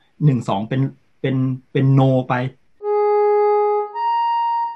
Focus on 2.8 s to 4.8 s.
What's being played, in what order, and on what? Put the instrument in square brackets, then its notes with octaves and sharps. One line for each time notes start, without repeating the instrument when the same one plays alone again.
[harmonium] G#4
A#5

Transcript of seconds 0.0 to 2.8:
หนึ่งสองเป็นเป็นเป็นโนไป